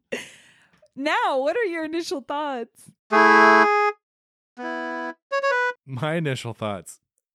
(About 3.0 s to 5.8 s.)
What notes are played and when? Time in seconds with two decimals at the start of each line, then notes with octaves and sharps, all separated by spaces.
3.12 A3 E4 G#4
4.58 B3 E4
5.32 C#5
5.43 C#5
5.51 B4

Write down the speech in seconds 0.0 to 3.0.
Now, what are your initial thoughts?